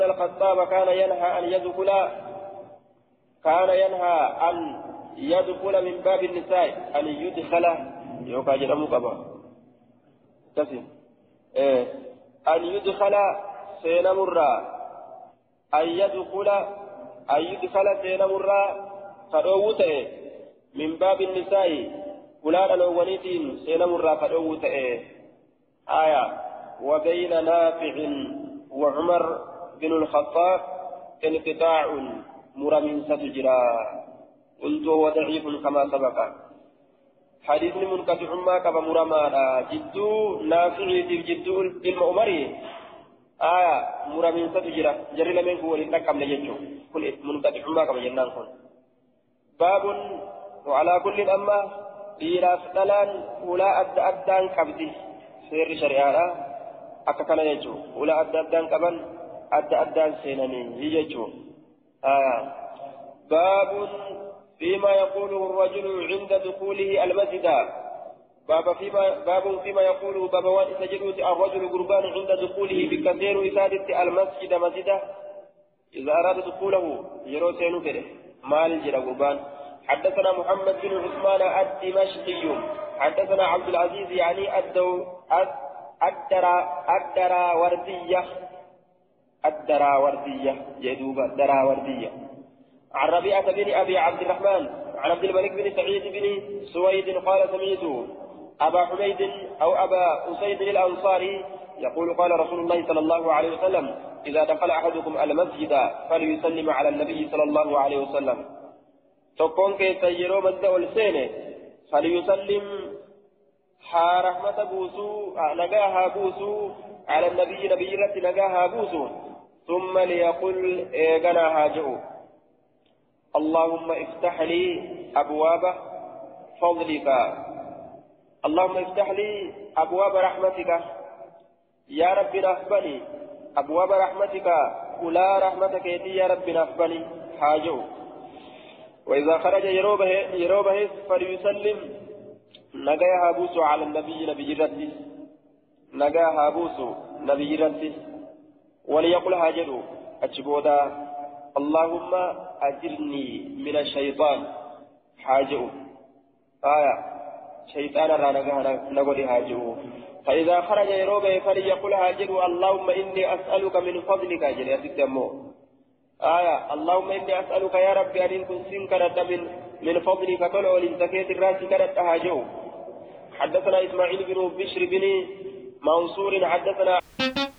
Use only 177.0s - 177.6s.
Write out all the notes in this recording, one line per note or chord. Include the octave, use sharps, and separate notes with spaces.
C4
C#4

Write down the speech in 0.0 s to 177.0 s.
الخطاب كان ينهى أن يدخل كان ينهى أن يدخل من باب النساء أن يدخل يوكا جرمو قبا. تسم إيه. أن يدخل سين مرة أن يدخل أن يدخل سين مرة فروت من باب النساء. فلان الأولين سين مرة فروت آية. وبين نافع وعمر بن الخطاب انقطاع. مرمين ستجرى قلت هو ضعيف كما سبق. حديث منقطع ما كما مرما جدو نافع جدو علم عمري آية مرمين ستجرى جري لمن هو لتكم لجنو كل منقطع ما كما جنان كن باب وعلى كل أما dhiiraaf dhalaan ulaa adda addaan qabdi seerri shari'aadha akka kana jechuun ulaa adda addaan qaban adda addaan seenanii باب فيما يقوله الرجل عند دخوله المسجد. باب فيما باب فيما يقوله باب وان سجدوت الرجل قربان عند دخوله بكثير إسادة المسجد مسجدا إذا أراد دخوله يرو سينو كده مال جرى قربان. حدثنا محمد بن عثمان الدمشقي. حدثنا عبد العزيز يعني الدو الدرا الدرا وردية الدرا وردية جدوب الدرا وردية عن ربيعة بن أبي عبد الرحمن عن عبد الملك بن سعيد بن سويد قال سمعت أبا حميد أو أبا أسيد الأنصاري يقول قال رسول الله صلى الله عليه وسلم إذا دخل أحدكم المسجد فليسلم على النبي صلى الله عليه وسلم. تقون كي سيرو مد فليسلم ها رحمة بوسو نجاها بوسو على النبي نبي رت نجاها بوسو ثم ليقل إيغنا هاجئوا اللهم افتح لي أبواب فضلك. اللهم افتح لي أبواب رحمتك. يا رب نفبني أبواب رحمتك. ولا رحمتك يا رب نفبني حاجو وإذا خرج يروبه يروبه فليسلم. نجاها بوسو على النبي نبي رتي نجاها بوسو نبي رتي وليقل هاجروا أجبودا اللهم أجرني من الشيطان. حاجة آية. شيطان رانا نقول حاجة فإذا خرج يروبه فليقل هاجر اللهم إني أسألك من فضلك. أجل يا سيدمو آية. اللهم إني أسألك يا ربي أن كنت سنكرت من من فضلك. طلع لنتكيت الرأس كرت هاجه حدثنا إسماعيل بن بشر بن منصور. حدثنا